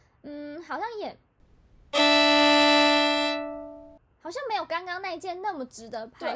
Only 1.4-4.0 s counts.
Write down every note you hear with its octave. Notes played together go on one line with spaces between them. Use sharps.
D4 E5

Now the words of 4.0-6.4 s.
好像没有刚刚那一件那么值得拍。